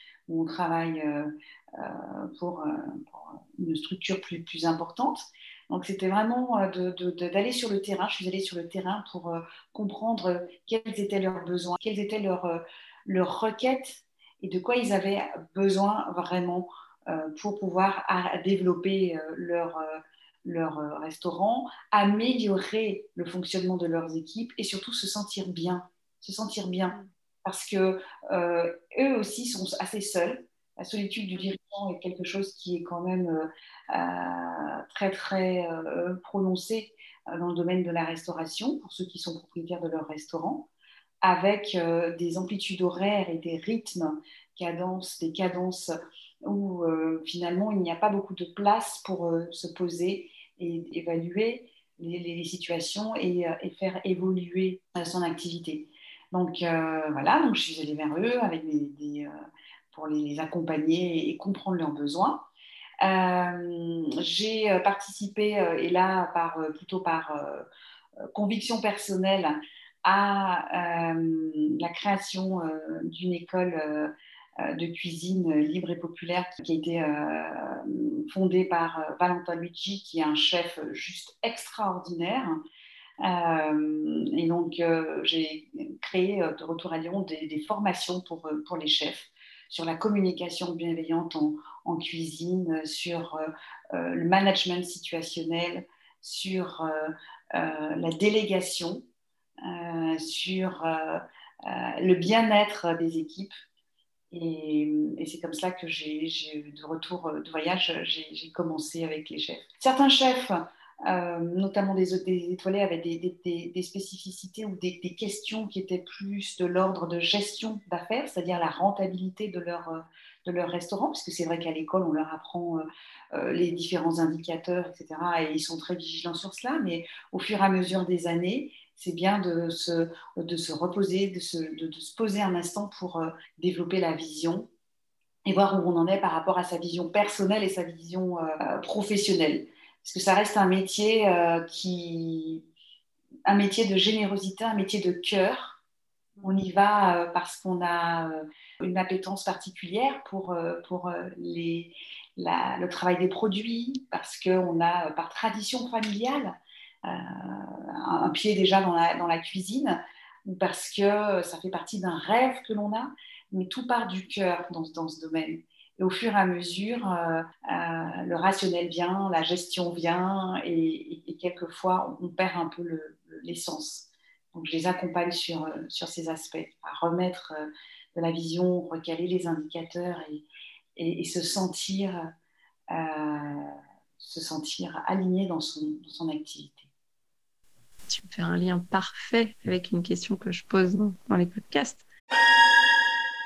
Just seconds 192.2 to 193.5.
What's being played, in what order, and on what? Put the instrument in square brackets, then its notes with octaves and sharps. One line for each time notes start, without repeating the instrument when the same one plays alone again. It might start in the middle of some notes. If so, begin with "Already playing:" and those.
[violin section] A#5 G#6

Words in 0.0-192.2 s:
où on travaille euh, pour, euh, pour, une structure plus, plus importante. Donc c'était vraiment euh, d'aller sur le terrain. Je suis allée sur le terrain pour comprendre quels étaient leurs besoins, quelles étaient leurs, leurs requêtes et de quoi ils avaient besoin vraiment pour pouvoir développer leur, leur restaurant, améliorer le fonctionnement de leurs équipes et surtout se sentir bien, se sentir bien. Parce que eux aussi sont assez seuls. La solitude du dirigeant est quelque chose qui est quand même euh, euh, très très euh, prononcé dans le domaine de la restauration pour ceux qui sont propriétaires de leur restaurant, avec des amplitudes horaires et des rythmes, cadences, des cadences où finalement il n'y a pas beaucoup de place pour se poser et évaluer les, situations et, faire évoluer son activité. Donc voilà, donc je suis allée vers eux avec des, pour les accompagner et comprendre leurs besoins. Euh, j'ai euh, participé, euh, et là plutôt par conviction personnelle, à la création d'une école de cuisine libre et populaire qui a été fondée par Valentin Luigi, qui est un chef juste extraordinaire. et donc, j'ai créé de retour à Lyon des, formations pour les chefs sur la communication bienveillante en, cuisine, sur euh, euh, le management situationnel, sur euh, la délégation, sur le bien-être des équipes. Et, c'est comme ça que j'ai, de retour de voyage, j'ai commencé avec les chefs. Certains chefs euh, notamment des, des étoilés avec des, spécificités ou des, questions qui étaient plus de l'ordre de gestion d'affaires, c'est-à-dire la rentabilité de leur, de leur restaurant, parce que c'est vrai qu'à l'école, on leur apprend euh, les différents indicateurs, etc., et ils sont très vigilants sur cela, mais au fur et à mesure des années, c'est bien de se, reposer, de se, de, de se poser un instant pour développer la vision et voir où on en est par rapport à sa vision personnelle et sa vision euh, professionnelle. Parce que ça reste un métier euh, qui, un métier de générosité, un métier de cœur. On y va euh, parce qu'on a une appétence particulière pour, pour le travail des produits, parce qu'on a par tradition familiale un pied déjà dans la, dans la cuisine, ou parce que ça fait partie d'un rêve que l'on a mais tout part du cœur dans, dans, ce domaine. Et au fur et à mesure, euh, euh, le rationnel vient, la gestion vient, et, quelquefois, on perd un peu l'essence. Donc, je les accompagne sur, euh, sur ces aspects, à remettre de la vision, recaler les indicateurs et, et se sentir, se sentir aligné dans son, dans son activité. Tu me fais un lien parfait avec une question que je pose dans les podcasts